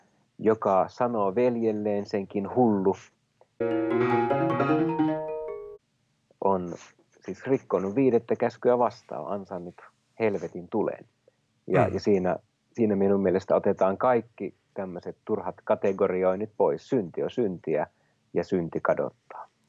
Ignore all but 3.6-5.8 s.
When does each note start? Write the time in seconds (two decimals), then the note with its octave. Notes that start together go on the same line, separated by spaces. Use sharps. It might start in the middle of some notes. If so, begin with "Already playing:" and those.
Already playing: A#2 E4 A#4 C#5
3.71 E4
3.91 A#2 F#4
4.00 B2
4.10 A#2 G#5
4.30 C#3 C#5
4.40 E3
4.50 B2 C#6
4.60 C#3
4.69 D#3 A#4
4.79 E3
4.89 A#5
4.99 D#3
5.08 D#5
5.28 A#4
5.48 G#4